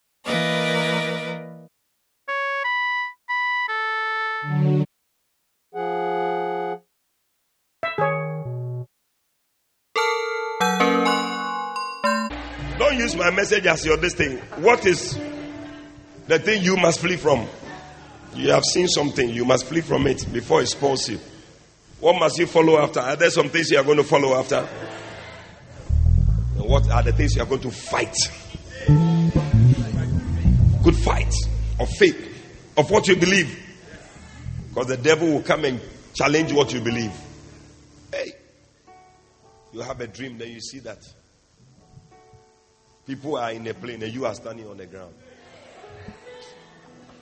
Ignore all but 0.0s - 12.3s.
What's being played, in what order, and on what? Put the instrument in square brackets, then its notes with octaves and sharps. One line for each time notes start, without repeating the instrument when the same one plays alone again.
[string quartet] E3 A#3 A#4 B4 D5 D#5
[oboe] C#5
B5
B5
A4
[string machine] D3 F#3
[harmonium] F3 G#4 F#5
[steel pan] E5
[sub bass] D#3 [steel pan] G#4 C#5
[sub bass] B2
[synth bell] A4 A#4 A5 F6
F#3 F#5 E6 G6 D#7
A#3 C#4 A#4 B4
G#5 C6 C#6 F#6
C6
A3 C6 G6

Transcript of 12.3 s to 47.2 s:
Don't use my message as your this thing. What is the thing you must flee from? You have seen something, you must flee from it before it spoils you. What must you follow after? Are there some things you are going to follow after? What are the things you are going to fight? Good fight of faith, of what you believe. Because the devil will come and challenge what you believe. Hey, you have a dream, then you see that people are in a plane and you are standing on the ground.